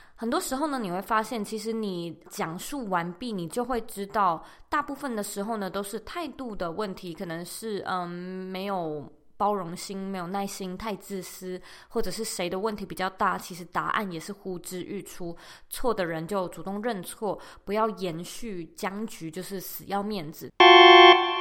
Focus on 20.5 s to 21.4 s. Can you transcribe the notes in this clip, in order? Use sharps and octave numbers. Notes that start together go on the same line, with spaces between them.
F4 F#4 G5 A5 C6 C#6